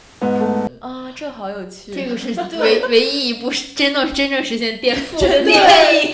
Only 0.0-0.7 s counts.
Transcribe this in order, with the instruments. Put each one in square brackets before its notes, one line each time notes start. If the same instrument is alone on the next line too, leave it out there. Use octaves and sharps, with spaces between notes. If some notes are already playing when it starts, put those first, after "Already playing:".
[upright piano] G#2 B3
A3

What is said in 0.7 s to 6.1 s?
啊，这好有趣。这个是对唯唯一一部是真的真正实现颠覆的真的电影。